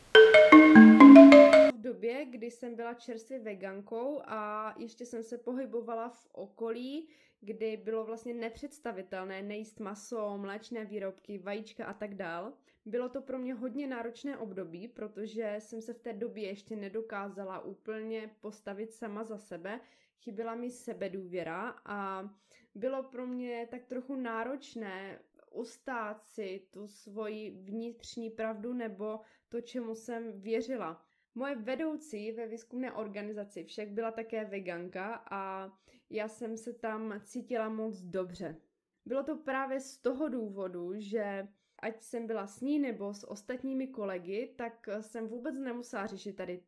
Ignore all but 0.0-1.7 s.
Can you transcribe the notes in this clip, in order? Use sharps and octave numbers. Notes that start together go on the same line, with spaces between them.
A4
D#5
D#4
A3
C#4
E5
D5
D#5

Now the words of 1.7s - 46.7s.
v době, kdy jsem byla čerstvě vegankou a ještě jsem se pohybovala v okolí, kdy bylo vlastně nepředstavitelné nejíst maso, mléčné výrobky, vajíčka a tak dál. Bylo to pro mě hodně náročné období, protože jsem se v té době ještě nedokázala úplně postavit sama za sebe, chyběla mi sebedůvěra a bylo pro mě tak trochu náročné ustát si tu svoji vnitřní pravdu nebo to, čemu jsem věřila. Moje vedoucí ve výzkumné organizaci však byla také veganka a já jsem se tam cítila moc dobře. Bylo to právě z toho důvodu, že ať jsem byla s ní nebo s ostatními kolegy, tak jsem vůbec nemusela řešit tady